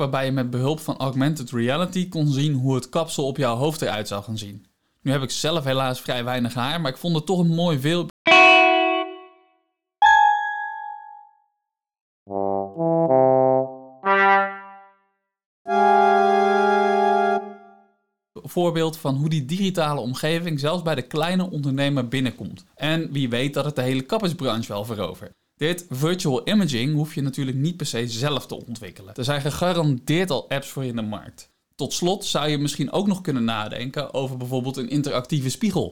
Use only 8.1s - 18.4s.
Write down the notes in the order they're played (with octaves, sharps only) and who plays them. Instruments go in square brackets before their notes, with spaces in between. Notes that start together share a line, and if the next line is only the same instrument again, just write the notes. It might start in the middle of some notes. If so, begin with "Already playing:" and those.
[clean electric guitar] E4 F#4
[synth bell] G#5 A5 G#6
[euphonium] G2
E3
C3
[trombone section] G3
[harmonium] G#3 G4 F5 G#5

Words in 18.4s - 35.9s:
voorbeeld van hoe die digitale omgeving zelfs bij de kleine ondernemer binnenkomt. En wie weet dat het de hele kappersbranche wel verovert. Dit virtual imaging hoef je natuurlijk niet per se zelf te ontwikkelen. Er zijn gegarandeerd al apps voor in de markt. Tot slot zou je misschien ook nog kunnen nadenken over bijvoorbeeld een interactieve spiegel.